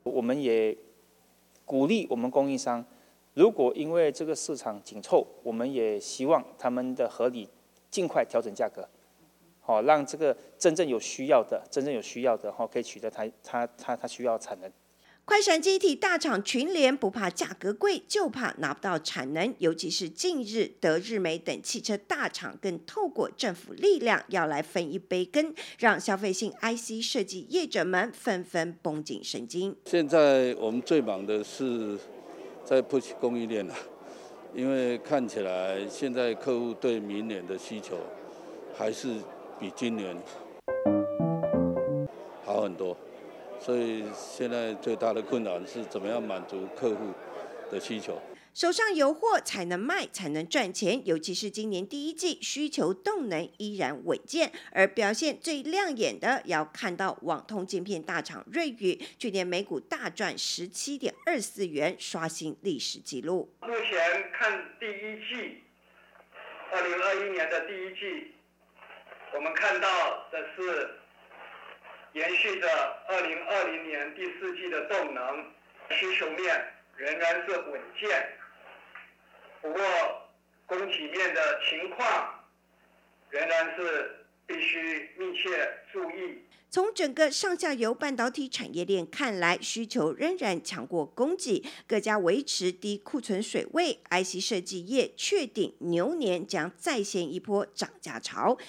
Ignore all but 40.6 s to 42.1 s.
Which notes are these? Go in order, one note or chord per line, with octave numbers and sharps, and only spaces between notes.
C5
G#2 D5
E3
D5
F2 C5
C5
D3